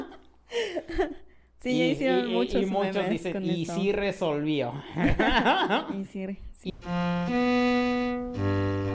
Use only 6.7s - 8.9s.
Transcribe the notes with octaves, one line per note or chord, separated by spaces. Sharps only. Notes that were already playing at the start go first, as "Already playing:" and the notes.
F3
B3
G2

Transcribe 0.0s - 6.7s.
Sí, ya hicieron y- y- muchos y muchos memes dicen, y sí resolvió. Y sí, sí.